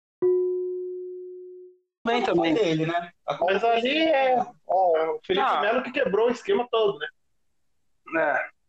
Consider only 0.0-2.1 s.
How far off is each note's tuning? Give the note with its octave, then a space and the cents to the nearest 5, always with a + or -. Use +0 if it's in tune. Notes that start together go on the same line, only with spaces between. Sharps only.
F#4 -30